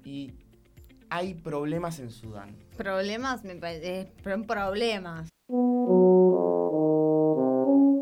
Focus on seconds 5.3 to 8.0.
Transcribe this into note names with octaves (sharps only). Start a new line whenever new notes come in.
B3
F#3
F2
D#3
C3
C#4